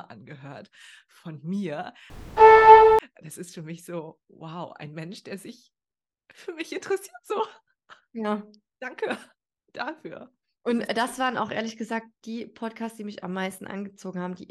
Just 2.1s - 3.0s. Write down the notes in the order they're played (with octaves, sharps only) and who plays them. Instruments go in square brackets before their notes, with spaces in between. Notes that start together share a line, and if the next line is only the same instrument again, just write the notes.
[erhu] A4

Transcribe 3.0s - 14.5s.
Das ist für mich so, wow, ein Mensch, der sich für mich interessiert. So. Ja. Danke dafür. Und das waren auch ehrlich gesagt die Podcasts, die mich am meisten angezogen haben, die